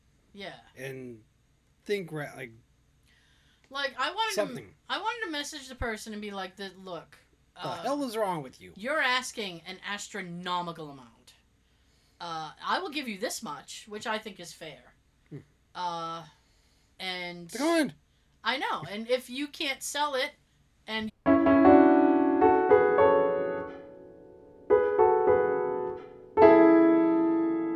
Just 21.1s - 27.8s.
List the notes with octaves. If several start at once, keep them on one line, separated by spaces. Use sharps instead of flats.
C#4 E4
C#4 E4
D4 F#4
F#4 A4
G#4 B4
A4 C#5
G#4 B4
F#4 A4
G#4 B4
A4
E4 G#4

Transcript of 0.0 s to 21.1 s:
yeah. and think ra- like Like I wanted to, something. I wanted to message the person and be like, "The look, the uh, hell is wrong with you? you're asking an astronomical amount. Uh, I will give you this much, which I think is fair. Hmm. Uh, and Declined. I know, and if you can't sell it, and